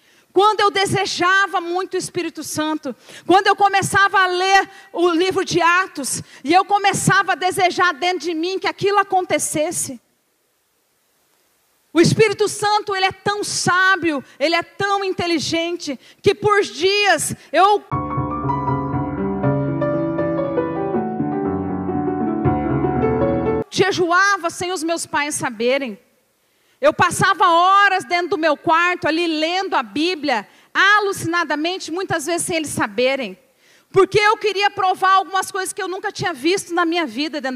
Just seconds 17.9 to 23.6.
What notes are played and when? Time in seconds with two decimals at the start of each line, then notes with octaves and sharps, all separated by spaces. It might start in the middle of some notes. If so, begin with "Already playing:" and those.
17.92 D2 C#6
18.10 C#6
18.17 D2
18.30 D6
18.43 C#3
18.49 B5
18.67 C#3 B5
18.93 D2
19.18 G3
19.43 C#3 D5
19.68 E3
19.81 D5
19.93 E3
20.18 E3 D5
20.37 C#5
20.44 E3
20.57 B4
20.68 E3
20.75 G4
20.94 A3 F#4
21.19 D3
21.32 G4
21.45 F#2
21.69 F#2
21.88 F#4
21.94 D3
22.07 F#4
22.20 A3
22.27 E4
22.45 D2 F#4
22.64 E4
22.70 C#3
22.84 F#4
22.95 E1
23.02 A4
23.21 E3 C#5
23.46 A4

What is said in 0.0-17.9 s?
quando eu desejava muito o Espírito Santo, quando eu começava a ler o livro de Atos, e eu começava a desejar dentro de mim que aquilo acontecesse, o Espírito Santo, ele é tão sábio, ele é tão inteligente, que por dias eu